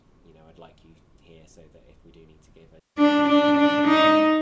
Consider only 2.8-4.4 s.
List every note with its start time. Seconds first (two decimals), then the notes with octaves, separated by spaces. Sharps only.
2.98 D4
3.28 D4
3.58 D4
3.88 D#4